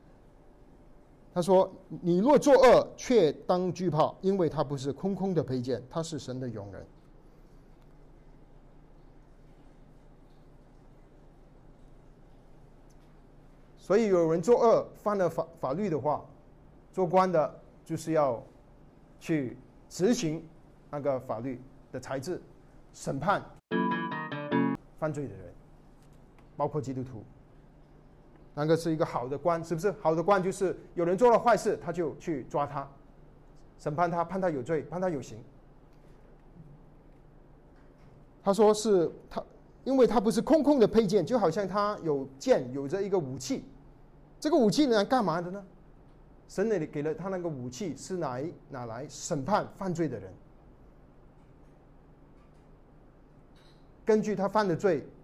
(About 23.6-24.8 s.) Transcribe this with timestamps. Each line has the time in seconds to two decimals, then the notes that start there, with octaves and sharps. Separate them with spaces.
23.71 E3 F#3 A#3 C#4 F4 A4
23.91 E3
24.11 D#3
24.32 D3
24.51 C#3 F#3 A#3 C#4 F4 A4